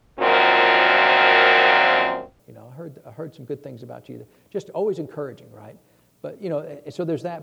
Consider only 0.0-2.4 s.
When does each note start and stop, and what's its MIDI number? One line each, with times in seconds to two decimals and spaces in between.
0.20 2.22 42
0.20 2.22 46
0.20 2.22 51
0.20 2.22 53
0.20 2.22 60
0.20 2.22 66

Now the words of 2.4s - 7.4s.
You know, I heard, I heard some good things about you. Just always encouraging, right? But, you know, eh, so there's that.